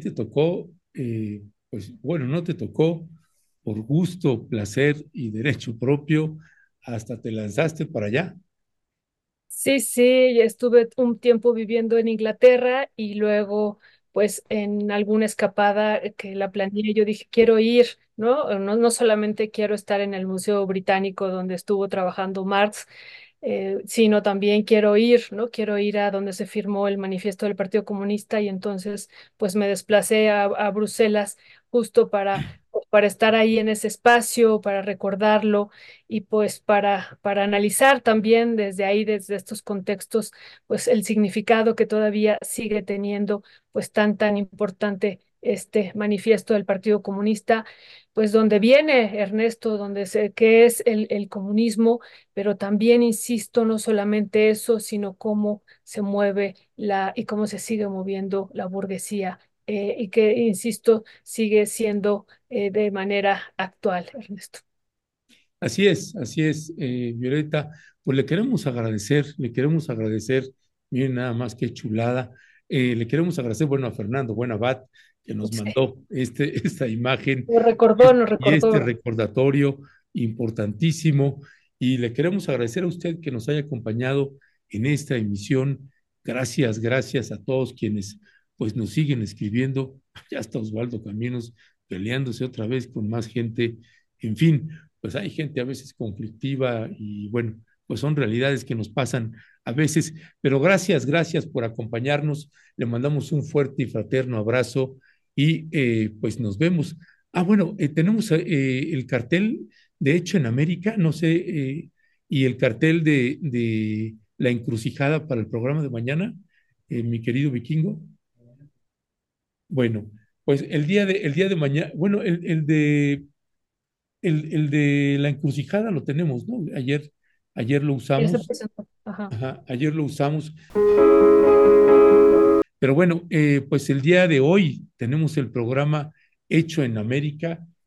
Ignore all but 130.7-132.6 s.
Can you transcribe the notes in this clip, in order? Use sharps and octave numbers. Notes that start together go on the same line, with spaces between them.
G#3
C#4 E4 G#4
G#3
C#4 E4 G#4
G#3
C#4 E4 G#4
G#3
C#4 E4 G#4